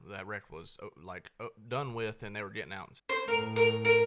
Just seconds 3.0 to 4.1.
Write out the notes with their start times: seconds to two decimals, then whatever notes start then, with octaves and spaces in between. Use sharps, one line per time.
3.09 C5
3.28 A2 A#4
3.56 A#4
3.85 A#4